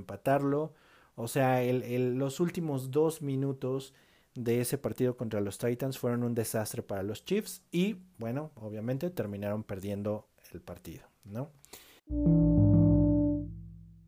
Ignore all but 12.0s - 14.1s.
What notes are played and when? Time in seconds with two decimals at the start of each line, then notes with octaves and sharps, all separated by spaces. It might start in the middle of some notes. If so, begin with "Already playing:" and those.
12.10 A#1 D4
12.26 E3
12.42 A#1
12.58 G#2
12.73 E3
12.90 A#1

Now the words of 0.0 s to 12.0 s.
empatarlo. O sea, los últimos dos minutos de ese partido contra los Titans fueron un desastre para los Chiefs y bueno, obviamente terminaron perdiendo el partido, ¿no?